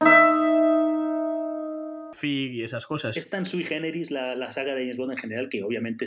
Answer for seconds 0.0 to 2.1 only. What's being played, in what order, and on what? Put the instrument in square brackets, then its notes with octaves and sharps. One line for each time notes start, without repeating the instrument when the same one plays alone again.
[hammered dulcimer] D#4 E5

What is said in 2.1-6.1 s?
Feig y esas cosas. Es tan sui generis la, la saga de James Bond en general que obviamente